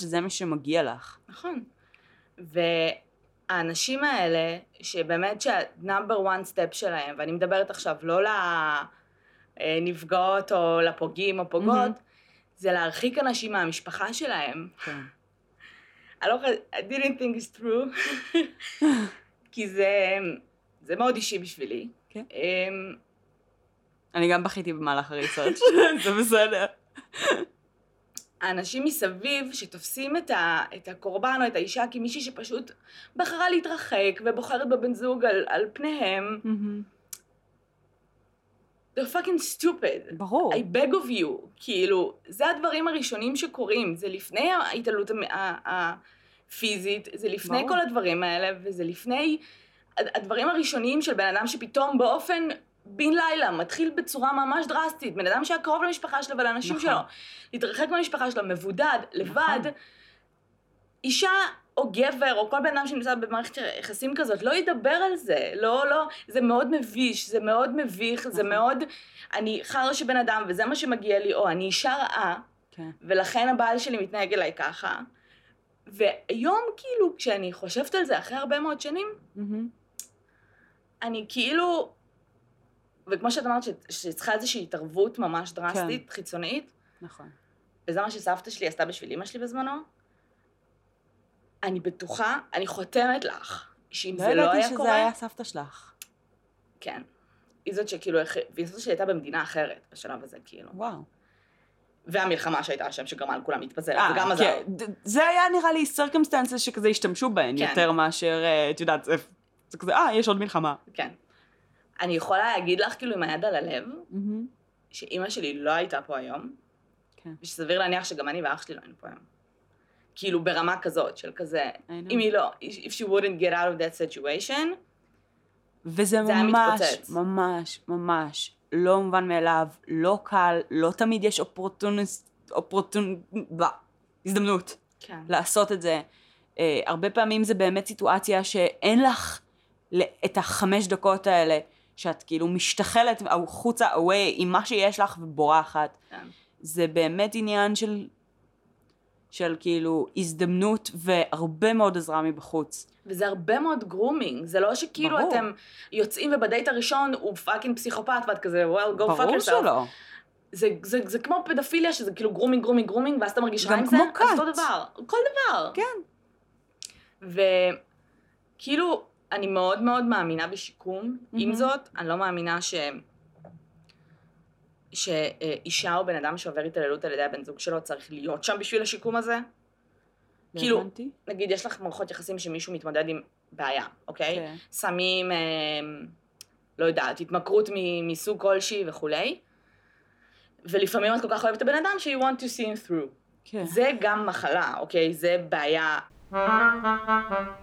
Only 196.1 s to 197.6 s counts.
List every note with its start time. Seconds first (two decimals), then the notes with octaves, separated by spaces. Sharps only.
196.33 G3
196.47 A3
196.59 A#3
196.84 A3
197.07 A3
197.31 G3